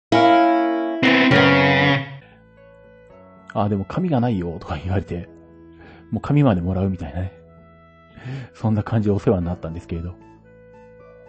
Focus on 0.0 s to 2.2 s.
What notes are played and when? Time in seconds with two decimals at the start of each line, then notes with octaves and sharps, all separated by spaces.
0.12 A#3 C#4 E4 A#4
1.03 B2 D#3 E3 B3 C4
1.31 F#2 C#3 B3 C4 A#4